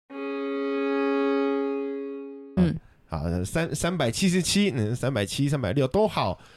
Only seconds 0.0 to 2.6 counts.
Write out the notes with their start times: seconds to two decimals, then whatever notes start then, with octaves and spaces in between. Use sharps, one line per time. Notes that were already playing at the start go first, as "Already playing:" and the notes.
0.12 C#4 G#4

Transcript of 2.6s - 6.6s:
嗯。好，三三百七十七，嗯，三百七、三百六都好，